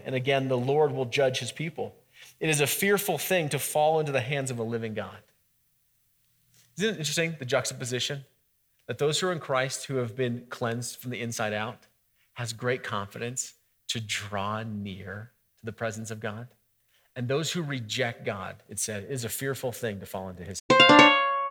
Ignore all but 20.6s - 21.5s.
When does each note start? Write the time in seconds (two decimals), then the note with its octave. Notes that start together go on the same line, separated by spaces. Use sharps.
20.70 C5
20.80 F5
20.89 D4
20.99 C#5